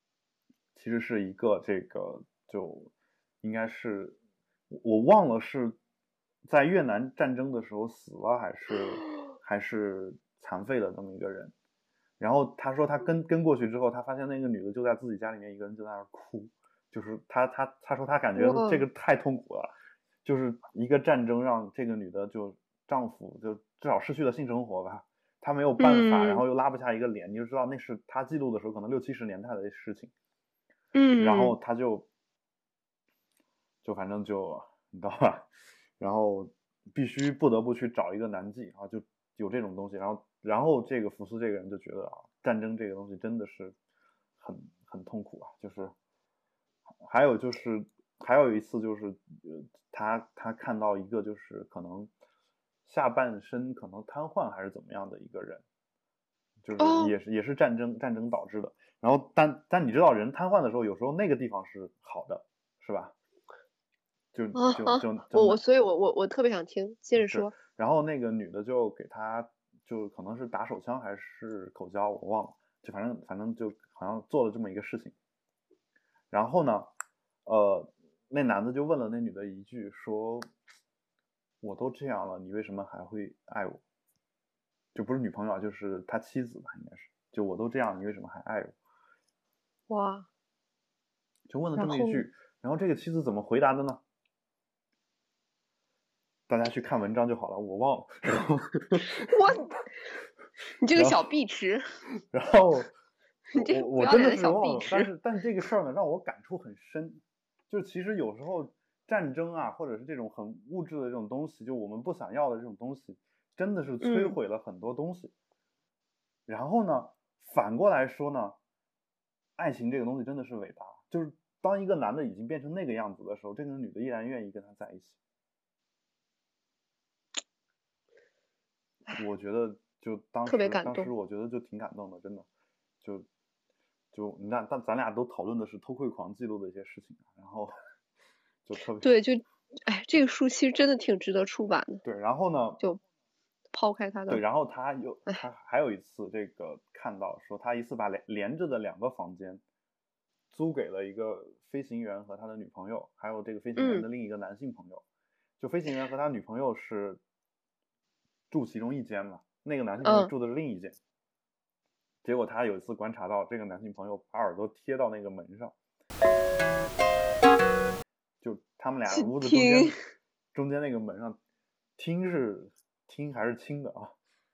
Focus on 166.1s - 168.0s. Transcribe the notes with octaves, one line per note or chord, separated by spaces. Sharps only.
F#4 C#5 E5
E3
C5 D#5 F5
C#4 G#4 A#4 F#5 C6
F#3 B4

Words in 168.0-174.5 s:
就他们俩屋子中间中间那个门上，听是听还是轻的啊？